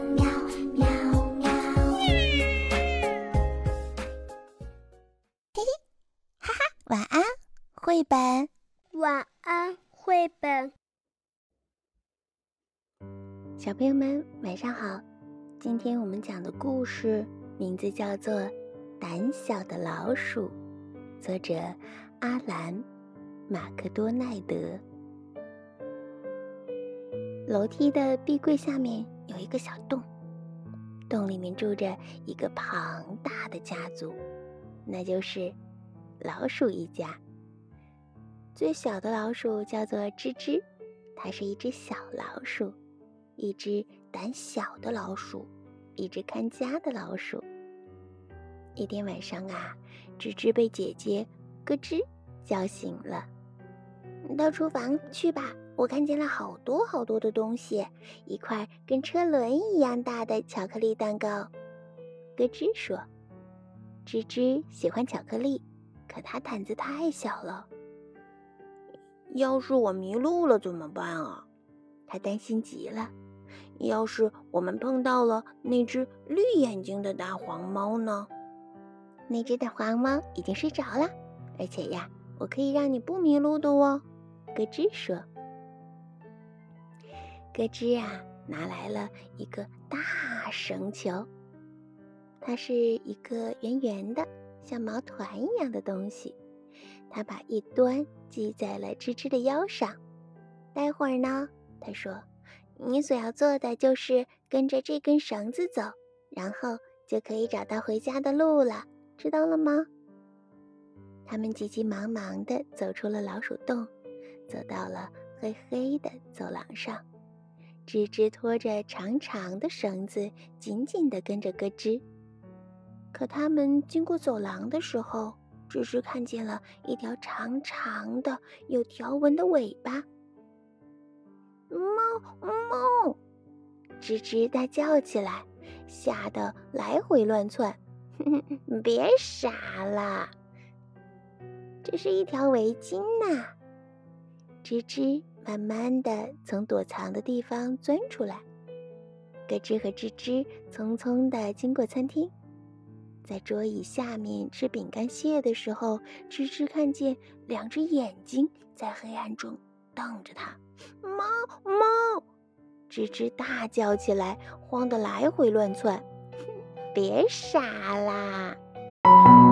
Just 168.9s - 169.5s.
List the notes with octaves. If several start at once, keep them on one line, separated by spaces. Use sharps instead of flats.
F#3 B5
B2 B5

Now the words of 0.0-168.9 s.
喵喵喵！嘿嘿，哈哈，晚安，绘本。晚安，绘本。小朋友们，晚上好！今天我们讲的故事名字叫做《胆小的老鼠》。作者阿兰·马克多奈德。楼梯的壁柜下面有一个小洞，洞里面住着一个庞大的家族，那就是老鼠一家。最小的老鼠叫做吱吱，它是一只小老鼠，一只胆小的老鼠，一只看家的老鼠。一天晚上啊，吱吱被姐姐咯吱叫醒了。到厨房去吧，我看见了好多好多的东西，一块跟车轮一样大的巧克力蛋糕。咯吱说：“吱吱喜欢巧克力，可它胆子太小了。要是我迷路了怎么办啊？”他担心极了。要是我们碰到了那只绿眼睛的大黄猫呢？那只大黄猫已经睡着了，而且呀，我可以让你不迷路的哦。咯吱说：“咯吱啊，拿来了一个大绳球，它是一个圆圆的、像毛团一样的东西。他把一端系在了吱吱的腰上。待会儿呢，他说，你所要做的就是跟着这根绳子走，然后就可以找到回家的路了。”知道了吗？他们急急忙忙地走出了老鼠洞，走到了黑黑的走廊上。吱吱拖着长长的绳子，紧紧地跟着咯吱。可他们经过走廊的时候，吱吱看见了一条长长的、有条纹的尾巴。猫猫！吱吱大叫起来，吓得来回乱窜。别傻了，这是一条围巾呐！吱吱慢慢的从躲藏的地方钻出来，咯吱和吱吱匆匆的经过餐厅，在桌椅下面吃饼干屑的时候，吱吱看见两只眼睛在黑暗中瞪着它。猫猫！吱吱大叫起来，慌得来回乱窜。别傻啦，